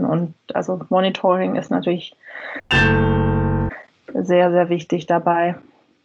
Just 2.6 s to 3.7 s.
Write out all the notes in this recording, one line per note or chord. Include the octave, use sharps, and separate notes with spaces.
F#1 A3 G6 A6 E7 F7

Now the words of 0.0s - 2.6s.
Und also Monitoring ist natürlich